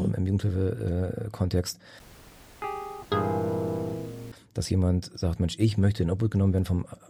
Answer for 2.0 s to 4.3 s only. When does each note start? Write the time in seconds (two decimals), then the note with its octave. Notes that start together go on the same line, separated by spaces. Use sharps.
2.62 G4 G#4
3.12 G2 A#2 E3 G#3 C4 G#4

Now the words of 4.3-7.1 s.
dass jemand sagt, Mensch, ich möchte in Obhut genommen werden vom,